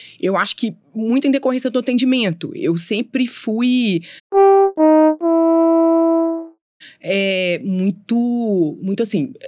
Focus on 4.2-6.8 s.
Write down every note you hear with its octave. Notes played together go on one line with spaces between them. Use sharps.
G4
D#4
E4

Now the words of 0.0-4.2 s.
eu acho que muito em decorrência do atendimento. Eu sempre fui